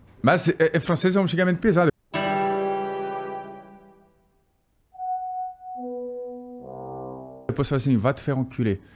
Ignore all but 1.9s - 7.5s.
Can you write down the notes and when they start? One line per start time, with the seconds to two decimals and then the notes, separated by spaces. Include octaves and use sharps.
2.14 C#2 E3 G3 E4 G4
4.95 F#5
5.77 B3
6.60 C2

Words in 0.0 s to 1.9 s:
Mas é, é, francês é um xingamento pesado.